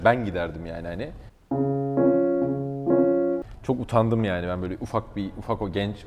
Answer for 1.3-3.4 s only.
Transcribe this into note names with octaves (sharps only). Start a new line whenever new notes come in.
C#3
F3 C#4
C#3
F3 C#4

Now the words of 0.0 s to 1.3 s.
Ben giderdim yani hani.